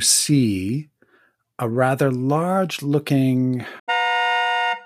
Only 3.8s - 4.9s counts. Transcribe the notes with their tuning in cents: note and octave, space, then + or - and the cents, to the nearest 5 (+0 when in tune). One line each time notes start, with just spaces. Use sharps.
B4 +0 F#5 -45 A#5 +0